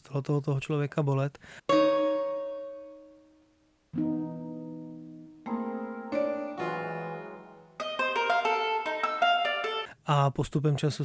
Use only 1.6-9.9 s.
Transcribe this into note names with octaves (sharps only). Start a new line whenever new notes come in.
D#4 C#5
E3 B3 D#4
A3 A#3 C4 E4 G#4 A#4
D4 C#5 D5
E3 F#3 G#3 F4 F#4
D#5
C5
A#4
F5
A4
D#4
E6
F5
D5
A4